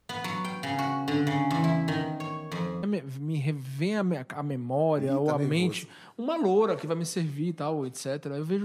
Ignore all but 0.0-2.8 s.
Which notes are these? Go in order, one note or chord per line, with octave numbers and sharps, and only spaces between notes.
B3
F#3
G5
C#3
F#4
D3
C#3
E2
E4
D#3
C#5
F2